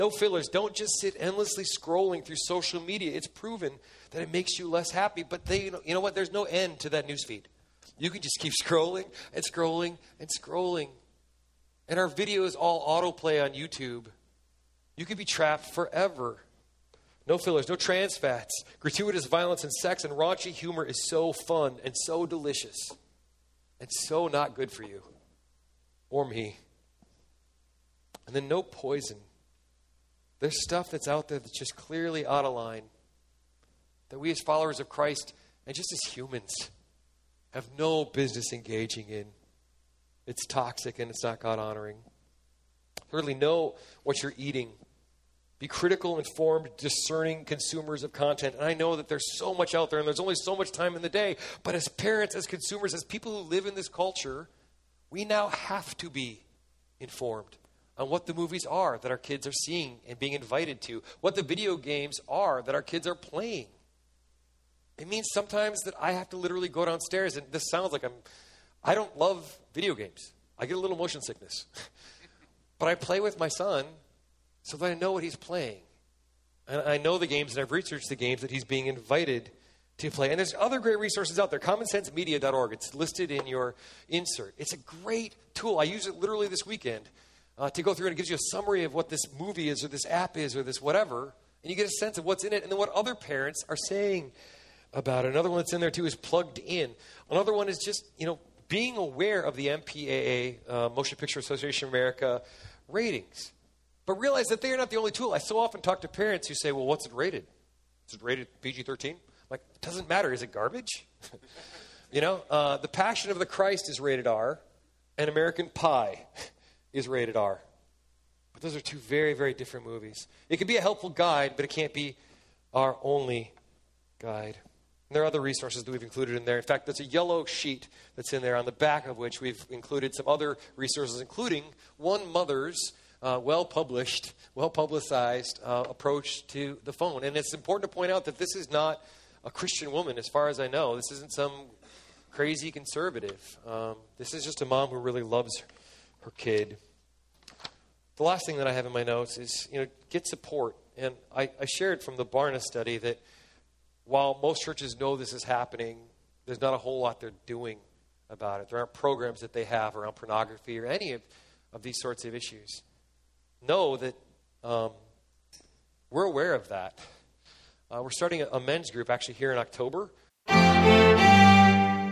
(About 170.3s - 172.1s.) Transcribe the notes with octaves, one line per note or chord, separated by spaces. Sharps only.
F2 F3 A3 G4
A3 A4
G2 G3 G4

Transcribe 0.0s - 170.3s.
No fillers. Don't just sit endlessly scrolling through social media. It's proven that it makes you less happy, but they, you know, you know what? There's no end to that newsfeed. You can just keep scrolling and scrolling and scrolling. And our videos all autoplay on YouTube. You could be trapped forever. No fillers, no trans fats. Gratuitous violence and sex and raunchy humor is so fun and so delicious and so not good for you or me. And then no poison. There's stuff that's out there that's just clearly out of line that we as followers of Christ and just as humans have no business engaging in. It's toxic and it's not God honoring. Thirdly, know what you're eating. Be critical, informed, discerning consumers of content. And I know that there's so much out there and there's only so much time in the day. But as parents, as consumers, as people who live in this culture, we now have to be informed on what the movies are that our kids are seeing and being invited to, what the video games are that our kids are playing. It means sometimes that I have to literally go downstairs, and this sounds like I'm, I don't love video games. I get a little motion sickness. but I play with my son so that I know what he's playing. And I know the games, and I've researched the games that he's being invited to play. And there's other great resources out there. CommonSenseMedia.org. It's listed in your insert. It's a great tool. I use it literally this weekend uh, to go through and it gives you a summary of what this movie is or this app is or this whatever. And you get a sense of what's in it and then what other parents are saying about it. Another one that's in there too is plugged in. Another one is just, you know, being aware of the MPAA, uh, Motion Picture Association of America ratings. But realize that they are not the only tool. I so often talk to parents who say, well, what's it rated? Is it rated PG 13? Like, it doesn't matter. Is it garbage? you know, uh, The Passion of the Christ is rated R, and American Pie is rated R. But those are two very, very different movies. It can be a helpful guide, but it can't be our only guide. And there are other resources that we've included in there. In fact, there's a yellow sheet that's in there on the back of which we've included some other resources, including one mother's uh, well published, well publicized uh, approach to the phone. And it's important to point out that this is not a Christian woman, as far as I know. This isn't some crazy conservative. Um, this is just a mom who really loves her kid. The last thing that I have in my notes is, you know, get support. And I, I shared from the Barna study that while most churches know this is happening, there's not a whole lot they're doing about it. There aren't programs that they have around pornography or any of, of these sorts of issues. Know that um, we're aware of that. Uh, we're starting a, a men's group actually here in October